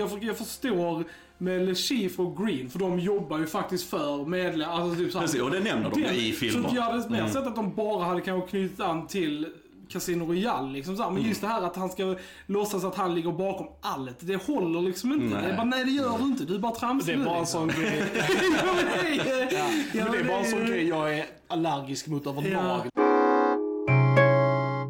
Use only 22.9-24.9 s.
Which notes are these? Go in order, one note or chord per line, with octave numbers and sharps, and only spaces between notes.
B3 C#4 D#4 F4 G#4 C5 D6
C3 F#3 C#4 C6 D7
E4 C#5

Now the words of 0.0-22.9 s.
Jag, jag förstår med Le Chiffre och Green, för de jobbar ju faktiskt för medlemmar. Alltså, typ så Precis, och det nämner de i Så filmer. att jag hade mer Mm. sett att de bara hade kanske knutit an till Casino Royale liksom så här. Men Mm. just det här att han ska låtsas att han ligger bakom allt. Det håller liksom inte. Nej. Det är bara, nej det gör du inte. Du är bara tramsig Det är bara en liksom. sån grej. det är, bara en sån grej jag är allergisk mot överlag Ja.